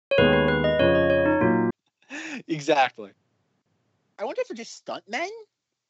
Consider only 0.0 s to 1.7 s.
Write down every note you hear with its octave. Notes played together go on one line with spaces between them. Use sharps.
C#5
D#2 D#3 G#3 B3 B4
B4
B4
D#5
F2 C#3 F3 C#5
D#5
C#5
D#4
A#2 F#3 A#3 F4